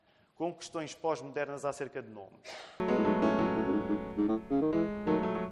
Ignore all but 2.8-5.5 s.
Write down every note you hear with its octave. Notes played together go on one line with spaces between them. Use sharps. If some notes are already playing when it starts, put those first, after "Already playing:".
Already playing: F#3 A3
B2 G#3 B3
A2
G#2 F#3 A3
A2 A3 C#4
A2 F#3 A3
A2
F#2
G#2
G#2
G#2
A2
C#3
D#3
E3 G#3
D#3 F#3 A3
F#3 A3
F#3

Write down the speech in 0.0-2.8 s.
com questões pós-modernas acerca de nomes.